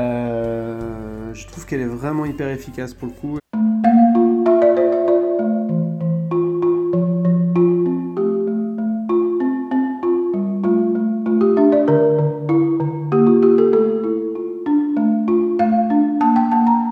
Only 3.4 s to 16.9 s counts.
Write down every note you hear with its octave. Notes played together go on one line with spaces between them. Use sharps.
A3
A#3 F5
F4
F4 E5
D5
F4 C5
E5
F4 D5
A3
E3
E3
F4
F4
F3
F3
F4
C4
A3 G4
A3
A3
F4
C4
C4
F4
G3
A3 F4
A3
A3 F4
G4
D4 E5
D5
D3 A#4
D3
E4
D3
A#3 G4
F4
F4 G4
A4
A3 A4
E4
F4
D4
A3
F4
A3 F5
D4
A#3 A5
G5
A#3 A5
A#5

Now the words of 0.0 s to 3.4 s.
Euh, je trouve qu'elle est vraiment hyper efficace pour le coup.